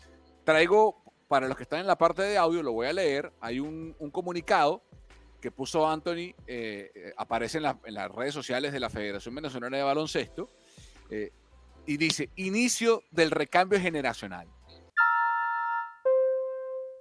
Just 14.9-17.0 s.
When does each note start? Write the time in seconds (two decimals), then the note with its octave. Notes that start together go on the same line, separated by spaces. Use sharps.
14.97 A#5 E6 F6 A6
16.05 C5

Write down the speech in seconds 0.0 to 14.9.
Traigo, para los que están en la parte de audio, lo voy a leer, hay un, un comunicado que puso Anthony, eh, aparece en, la, en, las redes sociales de la Federación Venezolana de Baloncesto, eh, y dice, inicio del recambio generacional.